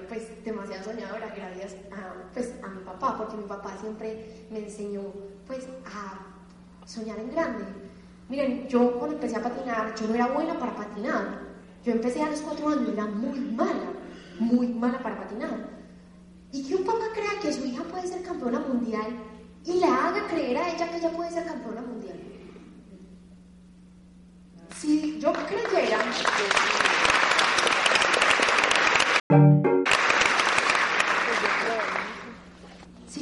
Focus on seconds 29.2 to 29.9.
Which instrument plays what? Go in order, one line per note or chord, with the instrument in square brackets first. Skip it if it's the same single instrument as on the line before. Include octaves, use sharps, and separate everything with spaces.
[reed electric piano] D3 F#3 [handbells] D4 A#4 D5 G5
[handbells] C#4 F#4 A#4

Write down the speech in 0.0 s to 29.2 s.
pues demasiado soñadora gracias a, pues, a mi papá, porque mi papá siempre me enseñó pues a soñar en grande. Miren, yo cuando empecé a patinar, yo no era buena para patinar. Yo empecé a los cuatro años, era muy mala, muy mala para patinar. Y que un papá crea que su hija puede ser campeona mundial y le haga creer a ella que ella puede ser campeona mundial. Si yo creyera...